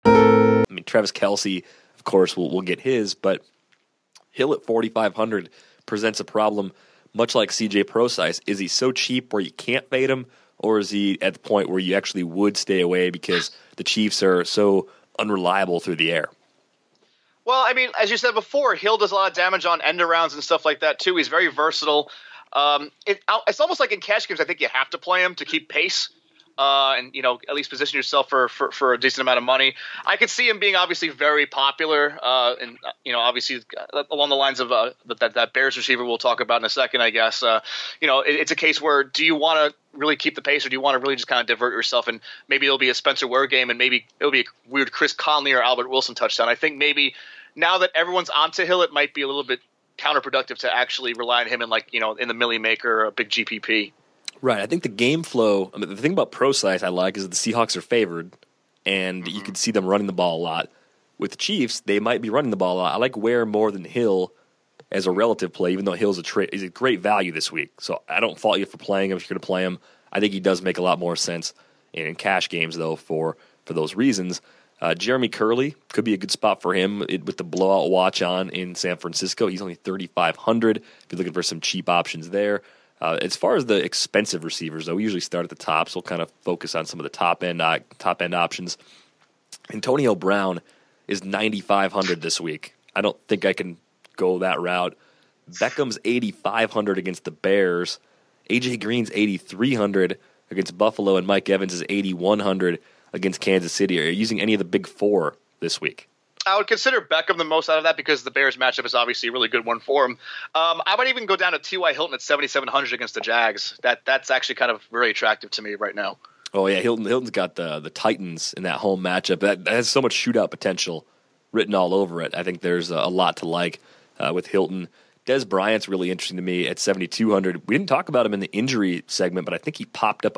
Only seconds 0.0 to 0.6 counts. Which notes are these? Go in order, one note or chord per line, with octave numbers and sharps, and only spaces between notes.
A2 A3 C4 A#4
A4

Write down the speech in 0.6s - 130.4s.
I mean, Travis Kelce, of course, will will get his, but Hill at 4,500 presents a problem, much like CJ Prosise. Is he so cheap where you can't fade him, or is he at the point where you actually would stay away because the Chiefs are so unreliable through the air? Well, I mean, as you said before, Hill does a lot of damage on end arounds and stuff like that too. He's very versatile. Um, it, it's almost like in cash games, I think you have to play him to keep pace uh, and you know at least position yourself for, for, for a decent amount of money. I could see him being obviously very popular, uh, and you know obviously uh, along the lines of uh, that that Bears receiver we'll talk about in a second. I guess uh, you know it, it's a case where do you want to really keep the pace, or do you want to really just kind of divert yourself and maybe it'll be a Spencer Ware game, and maybe it'll be a weird Chris Conley or Albert Wilson touchdown. I think maybe now that everyone's onto Hill, it might be a little bit counterproductive to actually rely on him in like you know in the Millie Maker or a big GPP. Right. I think the game flow. I mean, the thing about Prosise I like is that the Seahawks are favored, and mm-hmm. you can see them running the ball a lot. With the Chiefs, they might be running the ball a lot. I like Ware more than Hill as a relative play, even though Hill's a tra- is a great value this week. So I don't fault you for playing him if you're going to play him. I think he does make a lot more sense in cash games though for for those reasons. Uh, Jeremy Kerley could be a good spot for him it, with the blowout watch on in San Francisco. He's only 3,500 if you're looking for some cheap options there. Uh, as far as the expensive receivers, though, we usually start at the top, so we'll kind of focus on some of the top end uh, top end options. Antonio Brown is 9,500 this week. I don't think I can go that route. Beckham's 8,500 against the Bears. AJ Green's 8,300 against Buffalo, and Mike Evans is 8,100 against Kansas City. Are you using any of the big four this week? I would consider Beckham the most out of that because the Bears matchup is obviously a really good one for him. Um, I might even go down to T.Y. Hilton at 7,700 against the Jags. That that's actually kind of very attractive to me right now. Oh yeah, Hilton Hilton's got the the Titans in that home matchup. That, that has so much shootout potential written all over it. I think there's a, a lot to like uh, with Hilton. Dez Bryant's really interesting to me at 7,200. We didn't talk about him in the injury segment, but I think he popped up